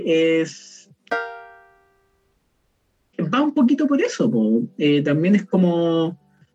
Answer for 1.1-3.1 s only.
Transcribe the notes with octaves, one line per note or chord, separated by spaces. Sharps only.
G4 A#4 F5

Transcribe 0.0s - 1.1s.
Es,